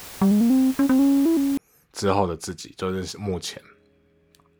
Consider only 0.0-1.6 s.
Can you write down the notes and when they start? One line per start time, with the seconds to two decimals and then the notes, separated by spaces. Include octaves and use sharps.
0.21 G3
0.31 G#3
0.41 A#3
0.50 C4
0.79 C#4
0.89 C4
0.99 C#4
1.26 E4
1.37 C#4